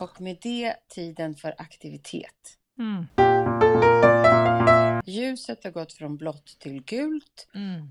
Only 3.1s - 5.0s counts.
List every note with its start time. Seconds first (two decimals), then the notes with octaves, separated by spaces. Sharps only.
3.18 A#2 G4
3.46 A#2
3.61 A4
3.75 A#2
3.82 A#4
4.03 A#2 D5
4.24 E5
4.32 A#2
4.46 F5
4.60 A#2
4.67 E5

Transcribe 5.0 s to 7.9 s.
Ljuset har gått från blått till gult Mm.